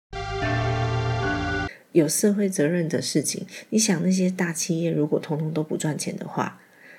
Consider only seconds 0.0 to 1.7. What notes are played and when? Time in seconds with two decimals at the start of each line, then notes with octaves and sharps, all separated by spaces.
0.13 G#1 G4 F5
0.42 E1 A#2 A3 C4 D4 C#6
1.22 G#1 E2 D4 C#5 F#6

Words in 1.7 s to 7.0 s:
有社会责任的事情，你想那些大企业如果通通都不赚钱的话，